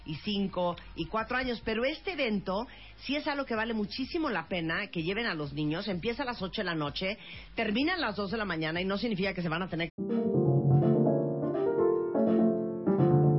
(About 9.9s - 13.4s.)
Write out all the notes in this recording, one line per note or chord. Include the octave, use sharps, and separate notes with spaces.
E3 G3
A#3
A3
G3
D3 F3
C#3 E3
D3 F3
D3 F3
F3 A3
A#3 D4
C#4 E4
D4 F4
E4 G4
G4 A#4
F4 A4
A3 C#4
F3 A3
F3 A3
E3 G3
D3 F3
D3
D3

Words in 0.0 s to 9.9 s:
y 5 y 4 años, pero este evento sí es algo que vale muchísimo la pena que lleven a los niños. Empieza a las 8 de la noche, termina a las 2 de la mañana y no significa que se van a tener